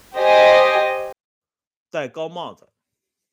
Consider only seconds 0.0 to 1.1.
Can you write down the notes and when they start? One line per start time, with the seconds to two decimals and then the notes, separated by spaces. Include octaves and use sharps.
0.16 G4 C5 D#5 G#5